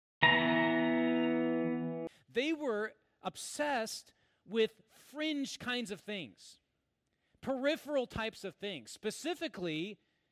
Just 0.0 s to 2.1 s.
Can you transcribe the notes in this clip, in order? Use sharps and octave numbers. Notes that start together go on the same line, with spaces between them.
E3 B3 A#5